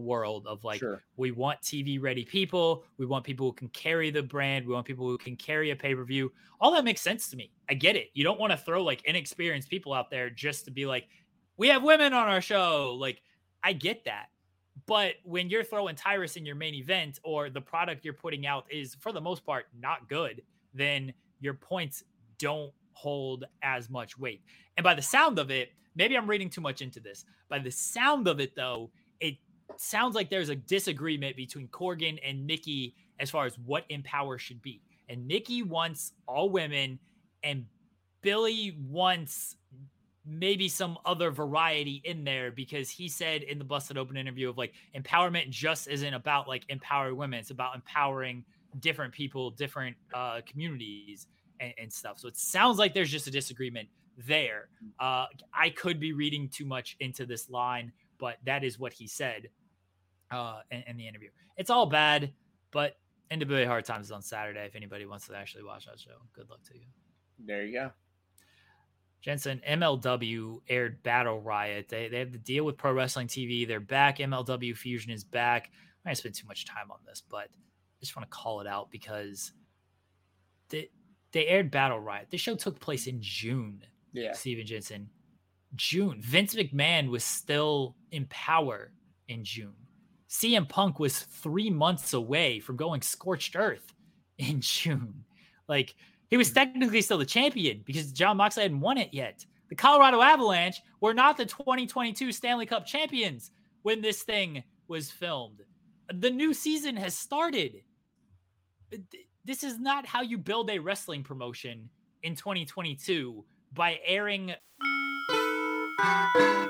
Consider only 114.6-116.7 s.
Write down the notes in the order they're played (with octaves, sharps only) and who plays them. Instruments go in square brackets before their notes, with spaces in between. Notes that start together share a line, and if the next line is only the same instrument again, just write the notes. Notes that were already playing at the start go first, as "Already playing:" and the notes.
[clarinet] C#4 [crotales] E6 F6 C#7
[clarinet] D#4 [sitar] A4 B4
[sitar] F3 G4 [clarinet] B5 [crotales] F#6
[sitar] G3 D4 E4 [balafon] B4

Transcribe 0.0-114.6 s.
world of like sure. we want TV ready people, we want people who can carry the brand, we want people who can carry a pay per view. All that makes sense to me. I get it. You don't want to throw like inexperienced people out there just to be like, we have women on our show. Like, I get that. But when you're throwing Tyrus in your main event or the product you're putting out is for the most part not good, then your points don't hold as much weight. And by the sound of it, maybe I'm reading too much into this. By the sound of it though, it sounds like there's a disagreement between Corgan and Nikki as far as what Empower should be. And Nikki wants all women and Billy wants maybe some other variety in there because he said in the busted open interview of like empowerment just isn't about like empowering women it's about empowering different people different uh communities and, and stuff so it sounds like there's just a disagreement there uh i could be reading too much into this line but that is what he said uh in, in the interview it's all bad but NWA Hard Times is on Saturday. If anybody wants to actually watch that show, good luck to you. There you go. Jensen, MLW aired Battle Riot. They, they have the deal with Pro Wrestling TV. They're back. MLW Fusion is back. I might spend too much time on this, but I just want to call it out because they, they aired Battle Riot. The show took place in June. Yeah. Stephen Jensen. June. Vince McMahon was still in power in June. CM Punk was three months away from going scorched earth in June. Like, he was technically still the champion because Jon Moxley hadn't won it yet. The Colorado Avalanche were not the 2022 Stanley Cup champions when this thing was filmed. The new season has started. This is not how you build a wrestling promotion in 2022 by airing